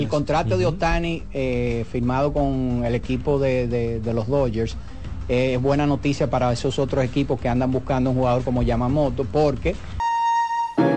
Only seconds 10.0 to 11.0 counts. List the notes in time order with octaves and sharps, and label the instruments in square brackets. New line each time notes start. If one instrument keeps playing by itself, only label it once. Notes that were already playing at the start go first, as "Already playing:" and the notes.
Already playing: [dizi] A#5
[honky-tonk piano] C#3 E3 A#3 C#4 [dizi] G#5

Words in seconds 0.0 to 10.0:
El contrato de Otani eh, firmado con el equipo de, de- de los Dodgers es buena noticia para esos otros equipos que andan buscando un jugador como Yamamoto porque